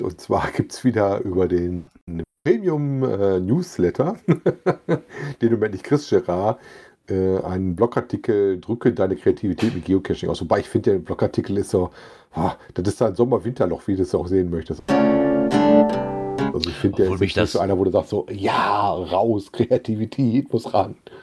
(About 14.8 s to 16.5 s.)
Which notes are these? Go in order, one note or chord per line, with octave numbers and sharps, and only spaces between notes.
D2 C#3 A3 C#4 F4 D5
A2 D3 G3 A3 D4 G#4
G2 C3
C#3 G#3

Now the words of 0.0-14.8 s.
Und zwar gibt es wieder über den Premium äh, Newsletter, den du endlich Chris Gerard, äh, einen Blogartikel Drücke deine Kreativität mit Geocaching aus. Wobei ich finde, der Blogartikel ist so, ah, das ist ein Sommer-Winterloch, wie du es auch sehen möchtest.